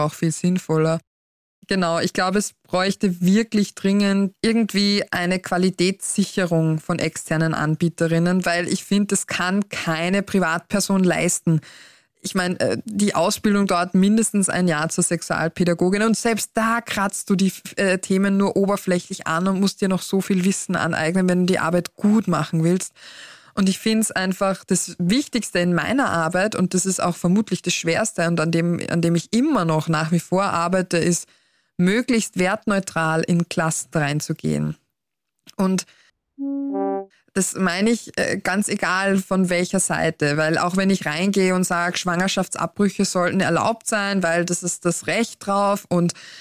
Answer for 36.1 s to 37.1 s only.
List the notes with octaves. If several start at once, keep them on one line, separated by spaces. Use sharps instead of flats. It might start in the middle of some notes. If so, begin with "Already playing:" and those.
C#4
G3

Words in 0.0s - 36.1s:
auch viel sinnvoller. Genau, ich glaube, es bräuchte wirklich dringend irgendwie eine Qualitätssicherung von externen Anbieterinnen, weil ich finde, das kann keine Privatperson leisten. Ich meine, äh, die Ausbildung dauert mindestens ein Jahr zur Sexualpädagogin und selbst da kratzt du die äh, Themen nur oberflächlich an und musst dir noch so viel Wissen aneignen, wenn du die Arbeit gut machen willst. Und ich finde es einfach das Wichtigste in meiner Arbeit und das ist auch vermutlich das Schwerste und an dem, an dem ich immer noch nach wie vor arbeite, ist, möglichst wertneutral in Klassen reinzugehen. Und